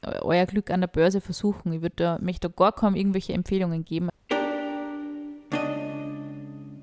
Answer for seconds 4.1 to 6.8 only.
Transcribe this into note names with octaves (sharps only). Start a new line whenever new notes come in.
D4 G4 A#4
C#2 D4 D#5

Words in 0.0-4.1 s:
euer Glück an der Börse versuchen. Ich würde da, möchte da gar kaum irgendwelche Empfehlungen geben.